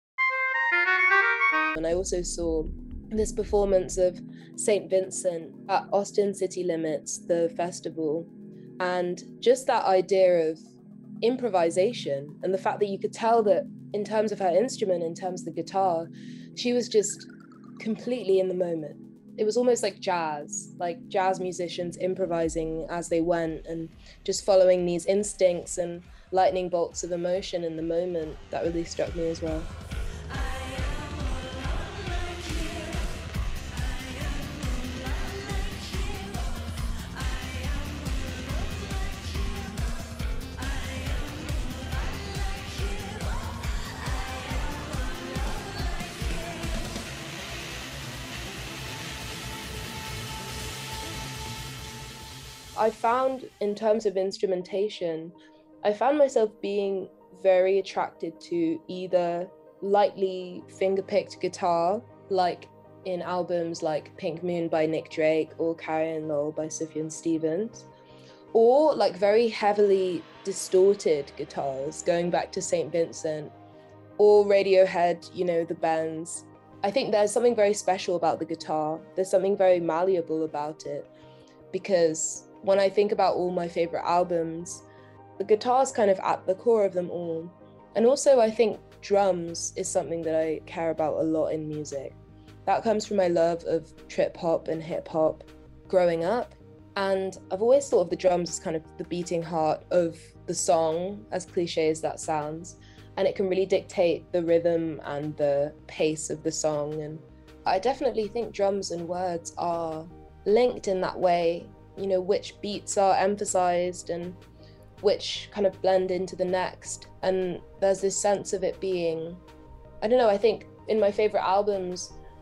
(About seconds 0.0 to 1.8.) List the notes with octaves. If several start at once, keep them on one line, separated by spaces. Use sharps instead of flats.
C6
C5
A#5
F4
F#4
C#6
G4
A#4
C#6
D#4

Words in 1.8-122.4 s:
And I also saw this performance of St. Vincent at Austin City Limits, the festival, and just that idea of improvisation and the fact that you could tell that in terms of her instrument, in terms of the guitar, she was just completely in the moment. It was almost like jazz, like jazz musicians improvising as they went and just following these instincts and lightning bolts of emotion in the moment. That really struck me as well. I found, in terms of instrumentation, I found myself being very attracted to either lightly finger picked guitar, like in albums like Pink Moon by Nick Drake or Carrie & Lowell by Sufjan Stevens, or like very heavily distorted guitars, going back to St. Vincent, or Radiohead, you know, the bands. I think there's something very special about the guitar. There's something very malleable about it because when I think about all my favorite albums, the guitar's kind of at the core of them all. And also, I think drums is something that I care about a lot in music. That comes from my love of trip hop and hip hop growing up. And I've always thought of the drums as kind of the beating heart of the song, as cliche as that sounds. And it can really dictate the rhythm and the pace of the song. And I definitely think drums and words are linked in that way you know, which beats are emphasized and which kind of blend into the next. And there's this sense of it being, I don't know, I think in my favorite albums,